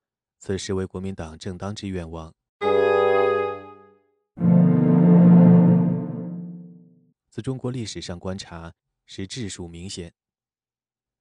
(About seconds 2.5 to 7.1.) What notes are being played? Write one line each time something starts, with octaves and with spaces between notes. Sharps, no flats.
G2 G#4
B2 D3 D#3 F3 A3 A#3